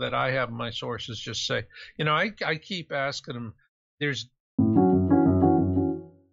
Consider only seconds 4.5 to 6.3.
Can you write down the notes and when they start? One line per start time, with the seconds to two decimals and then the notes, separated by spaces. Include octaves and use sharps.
4.59 A2
4.75 F#3 C#4 F#4
4.92 F#2
5.08 E3 C#4 F#4
5.26 F#2
5.41 E3 C#4 F#4
5.58 F#2
5.74 E3 C#4 F#4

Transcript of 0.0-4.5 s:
that I have my sources just say, you know, I, I keep asking them, there's